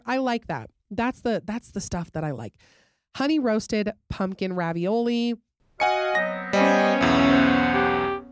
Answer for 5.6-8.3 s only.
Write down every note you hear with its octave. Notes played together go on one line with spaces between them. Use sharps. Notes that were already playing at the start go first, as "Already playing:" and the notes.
F#4 D#5 F5 F#5 G#5 C#7
F#3 B3 C4 A#6
G3 B3 C#4 C5 D#5 G5 G#5
B1 E2 E5
C5 F#5
G4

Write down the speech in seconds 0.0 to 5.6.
I like that. That's the that's the stuff that I like. Honey roasted pumpkin ravioli.